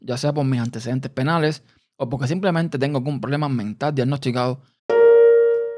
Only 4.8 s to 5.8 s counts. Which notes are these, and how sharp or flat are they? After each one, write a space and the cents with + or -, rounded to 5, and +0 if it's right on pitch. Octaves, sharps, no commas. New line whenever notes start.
A#4 +0 D5 -45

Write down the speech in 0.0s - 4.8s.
ya sea por mis antecedentes penales o porque simplemente tengo algún problema mental diagnosticado,